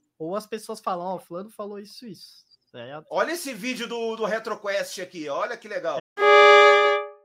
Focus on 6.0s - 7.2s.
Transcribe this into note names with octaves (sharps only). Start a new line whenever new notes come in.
G#4 D5